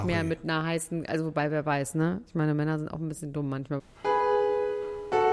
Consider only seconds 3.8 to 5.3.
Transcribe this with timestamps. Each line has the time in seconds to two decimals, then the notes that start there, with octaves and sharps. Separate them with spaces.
4.04 G#4 B4
5.12 F#4 A4